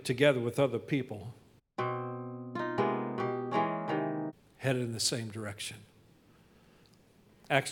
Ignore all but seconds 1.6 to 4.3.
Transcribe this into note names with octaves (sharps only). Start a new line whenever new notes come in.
B2 C4
D#4 F4
C3 G#3 A#3 B3
B2 G4
E3 G#3 A#3 C#4
C3 D#3 E3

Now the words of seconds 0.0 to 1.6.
together with other people